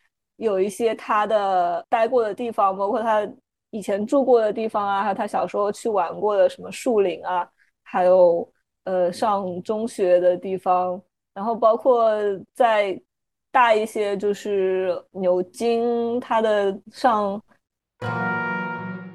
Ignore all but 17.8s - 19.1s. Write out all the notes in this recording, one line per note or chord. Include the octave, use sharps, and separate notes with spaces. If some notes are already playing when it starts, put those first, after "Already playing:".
A#2 E3 F#3 F#4 A#4 B4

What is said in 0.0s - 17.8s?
有一些他的待过的地方，包括他以前住过的地方啊，还有他小时候去玩过的什么树林啊，还有呃上中学的地方，然后包括在大一些就是牛津他的上